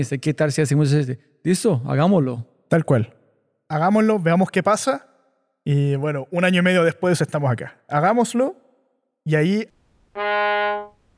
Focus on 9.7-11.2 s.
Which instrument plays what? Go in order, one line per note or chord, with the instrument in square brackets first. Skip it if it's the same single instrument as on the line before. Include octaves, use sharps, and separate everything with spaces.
[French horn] G#3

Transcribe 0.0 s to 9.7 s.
este, ¿qué tal si hacemos este? Listo, hagámoslo. Tal cual. Hagámoslo, veamos qué pasa. Y bueno, un año y medio después estamos acá. Hagámoslo. Y ahí